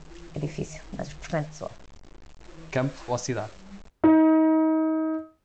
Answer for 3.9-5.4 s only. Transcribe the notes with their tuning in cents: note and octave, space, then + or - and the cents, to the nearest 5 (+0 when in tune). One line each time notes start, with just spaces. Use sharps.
D#4 +30